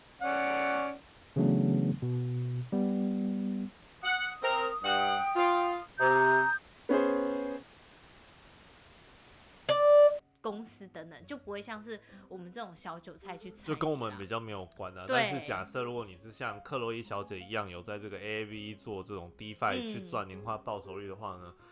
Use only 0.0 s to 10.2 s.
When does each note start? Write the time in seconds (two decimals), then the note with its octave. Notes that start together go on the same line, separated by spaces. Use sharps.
0.22 C#4 D5 F#5
1.36 C#3 E3 F#3 A3 B3 D4
2.02 B2
2.72 G3 B3
4.04 F#5 D#6
4.42 C4 A#4
4.84 G2 F#5 G5
5.35 F4
6.00 C3 A#5 D#6 G6
6.89 B3 C#4 G#4 C5
9.69 D5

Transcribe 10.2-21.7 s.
公司等等，就不会像是我们这种小韭菜去参与，就跟我们比较没有关啊。但是假设如果你是像克洛伊小姐一样有在这个 AAV 做这种 DeFi 嗯去赚年化报酬率的话呢，